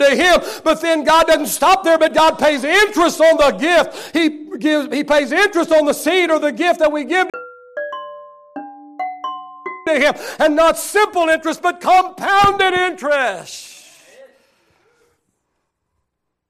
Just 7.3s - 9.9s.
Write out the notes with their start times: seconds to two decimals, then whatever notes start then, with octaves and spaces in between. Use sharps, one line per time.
7.34 B4
7.77 D5
7.92 C6
8.56 D4
8.99 F#5
9.24 C6
9.66 F#4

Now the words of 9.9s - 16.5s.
to Him. And not simple interest, but compounded interest.